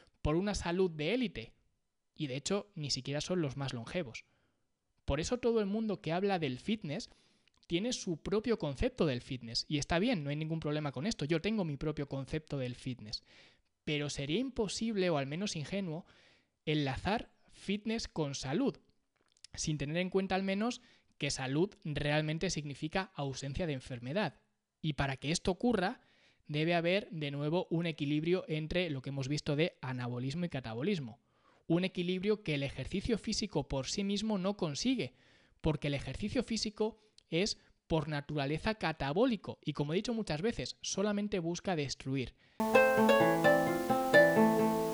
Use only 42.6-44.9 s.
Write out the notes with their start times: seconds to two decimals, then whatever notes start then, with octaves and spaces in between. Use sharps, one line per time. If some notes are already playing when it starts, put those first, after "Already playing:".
Already playing: A3
42.74 C4 C5
42.97 A3
43.09 C#5
43.20 E3
43.44 C4 D5
43.67 F4
43.90 C4
44.13 E3 D5
44.36 A3
44.59 A3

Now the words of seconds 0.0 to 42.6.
por una salud de élite, y de hecho ni siquiera son los más longevos. Por eso todo el mundo que habla del fitness tiene su propio concepto del fitness, y está bien, no hay ningún problema con esto, yo tengo mi propio concepto del fitness, pero sería imposible, o al menos ingenuo, enlazar fitness con salud, sin tener en cuenta al menos que salud realmente significa ausencia de enfermedad. Y para que esto ocurra, debe haber de nuevo un equilibrio entre lo que hemos visto de anabolismo y catabolismo. Un equilibrio que el ejercicio físico por sí mismo no consigue, porque el ejercicio físico es por naturaleza catabólico y como he dicho muchas veces, solamente busca destruir.